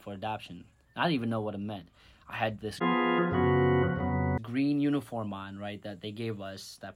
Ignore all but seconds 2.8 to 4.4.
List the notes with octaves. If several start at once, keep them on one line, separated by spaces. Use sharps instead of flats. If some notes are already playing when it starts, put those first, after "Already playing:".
Already playing: F3 B3 F4 G#4
F#2 C#3 F3 B3 F#4
F2 C#3 F#3 B3